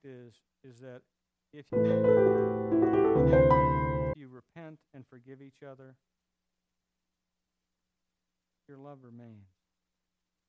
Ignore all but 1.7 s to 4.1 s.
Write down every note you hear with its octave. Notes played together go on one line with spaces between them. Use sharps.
A2 E3 A3 B4
C5
B4
A4
G4
F#4
G4
E4
F#4
G4
A4
D2 C3 E3 B4
C5
B5